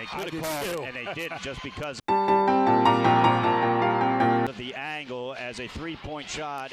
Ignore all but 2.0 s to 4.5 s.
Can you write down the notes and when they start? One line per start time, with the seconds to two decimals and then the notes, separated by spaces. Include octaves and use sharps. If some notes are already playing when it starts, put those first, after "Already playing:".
2.08 G3 A5
2.28 G3 A5
2.48 C4 G5
2.67 A#2 A5
2.85 A#2 A#5
3.04 A#1 G5
3.24 A#1 A#5
3.43 A#2 A5
3.62 A#2 G5
3.82 G3 F5
4.01 C4 G5
4.20 A#2 G5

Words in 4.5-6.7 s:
of the angle. As a three-point shot